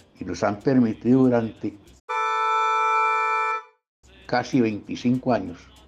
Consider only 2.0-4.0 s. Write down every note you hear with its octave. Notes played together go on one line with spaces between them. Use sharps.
A4 B4 D6